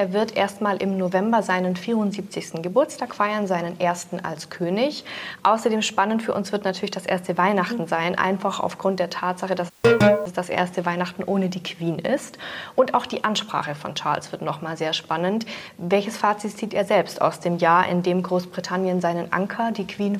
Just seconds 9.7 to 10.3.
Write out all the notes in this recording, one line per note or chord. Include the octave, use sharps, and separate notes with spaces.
A#3
G#3